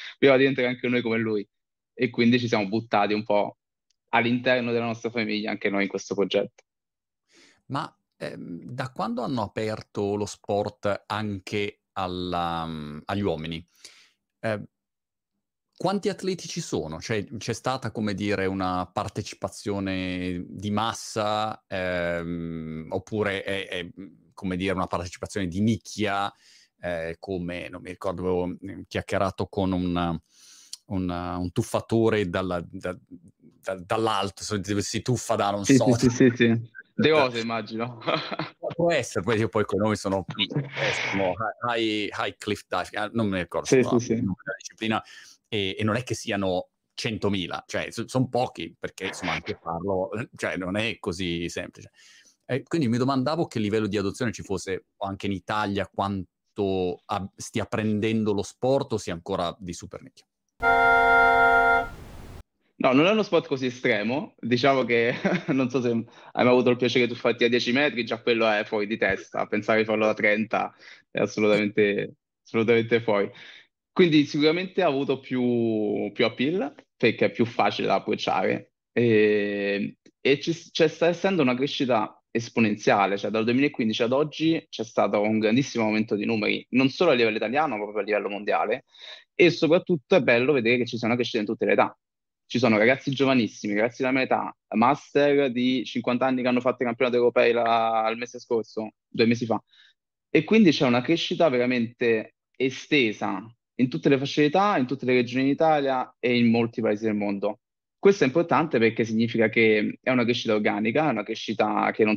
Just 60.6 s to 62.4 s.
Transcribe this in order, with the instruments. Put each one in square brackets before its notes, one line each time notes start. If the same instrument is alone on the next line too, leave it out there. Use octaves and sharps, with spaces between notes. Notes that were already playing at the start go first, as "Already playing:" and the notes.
[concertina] C4 A#4 F5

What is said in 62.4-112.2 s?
No, non è uno sport così estremo. Diciamo che non so se hai mai avuto il piacere di tuffarti a 10 metri, già quello è fuori di testa. Pensare di farlo da 30 è assolutamente, assolutamente fuori. Quindi sicuramente ha avuto più, più appeal perché è più facile da approcciare. E, e ci, c'è sta essendo una crescita esponenziale, cioè dal 2015 ad oggi c'è stato un grandissimo aumento di numeri, non solo a livello italiano, ma proprio a livello mondiale. E soprattutto è bello vedere che ci sia una crescita in tutte le età. Ci sono ragazzi giovanissimi, ragazzi della mia età, master di 50 anni che hanno fatto i campionati europei la, il mese scorso, due mesi fa, e quindi c'è una crescita veramente estesa in tutte le fasce d'età, in tutte le regioni d'Italia e in molti paesi del mondo. Questo è importante perché significa che è una crescita organica, è una crescita che non